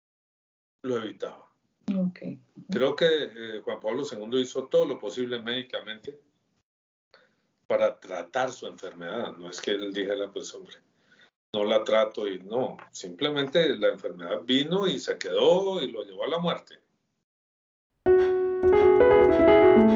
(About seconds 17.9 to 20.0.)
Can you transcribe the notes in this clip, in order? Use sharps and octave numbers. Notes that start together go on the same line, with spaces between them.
F#4
F#4
G#4
F#4
B4
G#4
F#4
E4
E4
G#4
F#4
A3